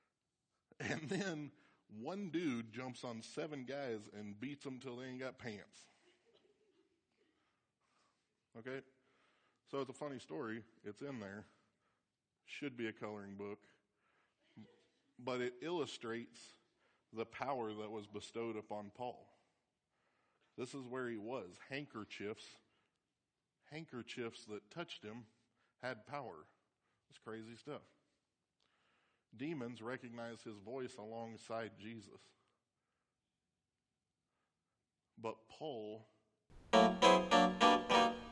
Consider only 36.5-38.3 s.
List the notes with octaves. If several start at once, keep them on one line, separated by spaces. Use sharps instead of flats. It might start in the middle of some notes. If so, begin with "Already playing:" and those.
A2 F#3 A#3
F#3 B3 E4 G#4 C5
F#3 A#3 D4
B2 G3 A#3 D4
B2 G3 A#3 D#4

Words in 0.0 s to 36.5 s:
And then one dude jumps on seven guys and beats them till they ain't got pants. Okay? So it's a funny story. It's in there should be a coloring book, but it illustrates the power that was bestowed upon Paul. This is where he was. Handkerchiefs, handkerchiefs that touched him had power. It's crazy stuff. Demons recognized his voice alongside Jesus. But Paul